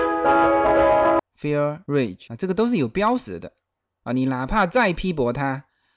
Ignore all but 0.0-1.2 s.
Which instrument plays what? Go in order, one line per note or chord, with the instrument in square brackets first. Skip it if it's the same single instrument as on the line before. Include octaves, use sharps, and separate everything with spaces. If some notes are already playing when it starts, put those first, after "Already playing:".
Already playing: [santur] E4 G#4 [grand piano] B4
[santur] C#4 E4 G#4 [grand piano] C#5
[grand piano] C#5
[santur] C#4 E4 G#4 [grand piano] D#5
[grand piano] C#5
D#5
[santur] E4 G#4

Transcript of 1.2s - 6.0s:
fear rage 啊，这个都是有标识的 啊。你哪怕再批驳它